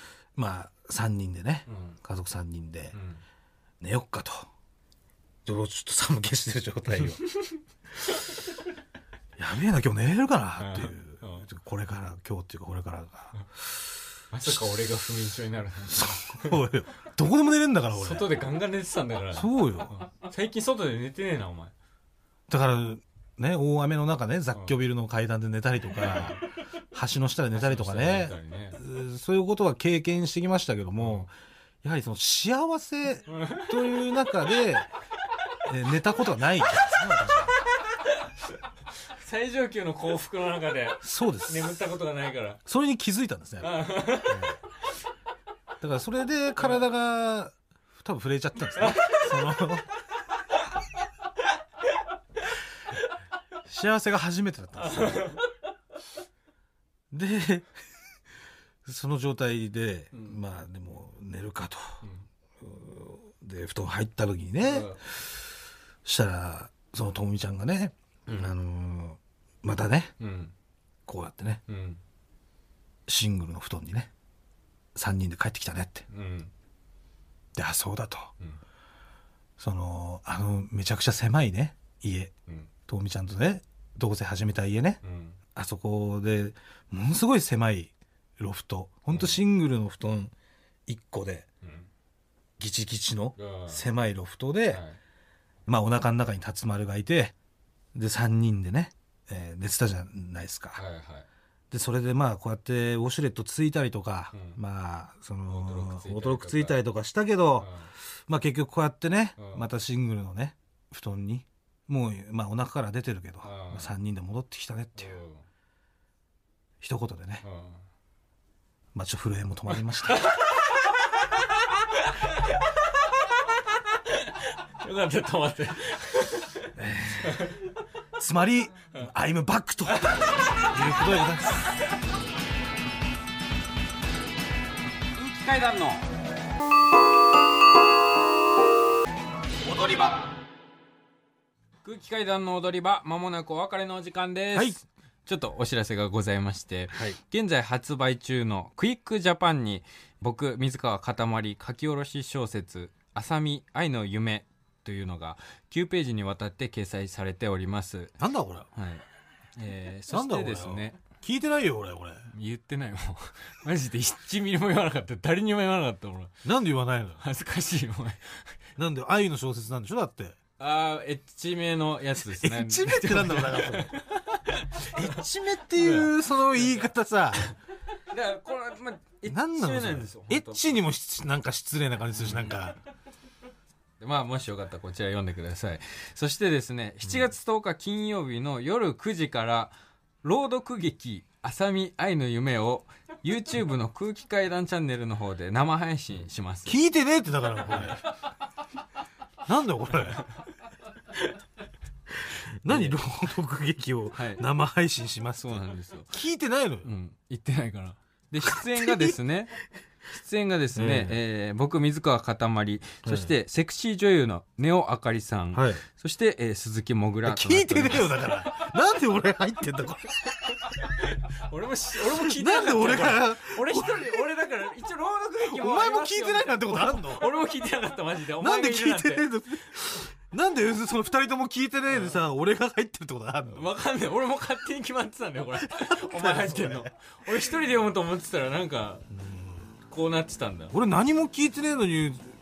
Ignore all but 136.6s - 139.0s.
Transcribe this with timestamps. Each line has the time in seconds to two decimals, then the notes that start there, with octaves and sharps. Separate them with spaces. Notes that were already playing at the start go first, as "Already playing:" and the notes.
Already playing: D4
136.71 D6
136.92 F4 G#4 B4 D6
137.14 D6
137.33 D4 D#6
137.61 D6
137.75 F4 G#4 B4
138.16 D#4
138.57 G4 A#4 D#5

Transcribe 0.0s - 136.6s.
まあ3人でね、うん。家族3人でうん。寝よっかと。ちょっと寒気してる状態を。やべえな、今日寝れるかな？っていううんうん。これから、今日っていうかこれからが。まさか俺が不眠症になるなんてそうよ。どこでも寝れんだから、俺。外でガンガン寝てたんだから。そうよ。最近外で寝てねえな、お前。だから、ね、大雨の中ね、雑居ビルの階段で寝たりとか、橋の下で寝たりとかねねうんそういうことは経験してきましたけども、やはりその幸せという中で、え寝たことはない最上級の幸福の中でそうです。眠ったことがないから。それに気づいたんですね。うんだからそれで体が多分震えちゃったんですね。その幸せが初めてだったんですよ。で、その状態で、まあでも寝るかと。で、布団入った時にね、したら、そのともみちゃんがね、あのーまたね、うん。こうやってね、うん。シングルの布団にね、3人で帰ってきたねって。うん。で、あ、そうだと。うんその、あの、めちゃくちゃ狭いね、家。うん。とみちゃんとね、同棲始めた家ね。うん。あそこで、ものすごい狭いロフト。ほんとシングルの布団 1個で、うん。ギチギチのうん狭いロフトで、はいまあお腹の中に辰丸がいて、で、3人でね、えー寝てたじゃないですか。はいはい。で、それでまあ、こうやってウォシュレットついたりとか、うんまあ、その、オートロックついたりとかしたけど、まあ結局こうやってね、うんまたシングルのね、布団に、もう、まあお腹から出てるけど、んまあ3人で戻ってきたねっていう、一言でね、うん。うん。まあちょっと震えも止まりました。よかった、止まって。つまり、I'm back というこ とでございます。空気階段の